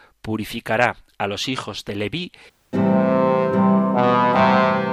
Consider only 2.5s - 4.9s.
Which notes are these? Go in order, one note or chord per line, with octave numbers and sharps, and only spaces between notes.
A2 C3 E3 G3 C4
A2 C3 E3 G3 C4
B2
A2 C3 E3 G3 C4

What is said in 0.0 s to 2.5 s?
purificará a los hijos de Leví